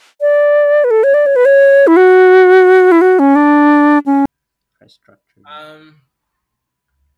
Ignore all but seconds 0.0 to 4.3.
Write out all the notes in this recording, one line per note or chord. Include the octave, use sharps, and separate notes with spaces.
D5
B4
A4
C#5
D5
C#5
B4
C#5
E4
F#4
E4
F#4
C#4
D4
C#4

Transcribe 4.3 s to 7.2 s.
Infrastructure. Um